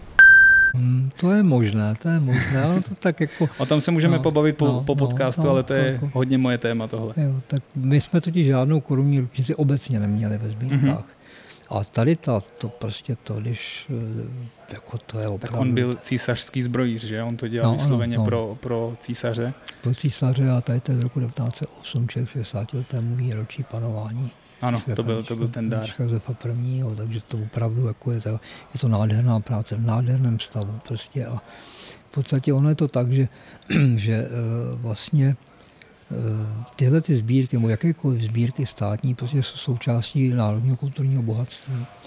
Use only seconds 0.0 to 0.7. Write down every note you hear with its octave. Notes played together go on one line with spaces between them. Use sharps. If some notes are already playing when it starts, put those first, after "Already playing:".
G6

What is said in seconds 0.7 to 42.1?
Mm, to je možné, to je možné, ale to tak jako... O tom se můžeme no, pobavit po, no, po no, podcastu, no, ale to, je jako... hodně moje téma tohle. Jo, tak my jsme totiž žádnou korunní ručnici obecně neměli ve sbírkách. Mm-hmm. A tady ta, to prostě to, když eh, jako to je opravdu... Tak on byl císařský zbrojíř, že? On to dělal no, vysloveně no, no. Pro, pro císaře. Pro císaře a tady to je z roku 1908, člověk 60 letému výročí panování. Ano, to byl, to byl ten dár. Josefa prvního, takže to opravdu jako je, to, je to nádherná práce v nádherném stavu prostě a v podstatě ono je to tak, že, že eh, vlastně tyhle ty sbírky, nebo jakékoliv sbírky státní, prostě jsou součástí národního kulturního bohatství.